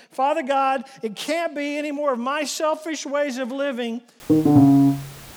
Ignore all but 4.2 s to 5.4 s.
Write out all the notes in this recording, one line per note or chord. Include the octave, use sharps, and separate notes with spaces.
D#3
D3
C#3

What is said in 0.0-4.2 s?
Father God, it can't be any more of my selfish ways of living,